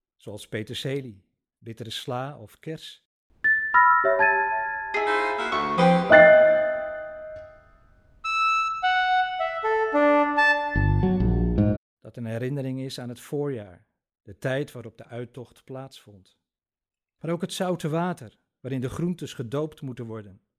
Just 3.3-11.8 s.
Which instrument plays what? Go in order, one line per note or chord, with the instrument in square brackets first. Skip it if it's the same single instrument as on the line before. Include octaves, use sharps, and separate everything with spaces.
[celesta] A6
B5 E6 F6 A#6
G4 C#5 E5
A5 G#6 A6 D#7
[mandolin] E4 G#4
[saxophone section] D#4 F4 C5
A#3 F#4 E5
[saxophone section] D2 [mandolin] C#6
[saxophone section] E3 C4 G4 [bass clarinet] F3 [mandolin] G5 C6 D#6
[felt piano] D#5 E5 G5 F#6 A6 C7
[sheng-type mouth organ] E6
F#5
E5
A4
D4
A5
[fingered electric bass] G1
F#3
A#1
G#2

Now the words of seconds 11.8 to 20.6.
dat een herinnering is aan het voorjaar, de tijd waarop de uittocht plaatsvond. Maar ook het zoute water, waarin de groentes gedoopt moeten worden,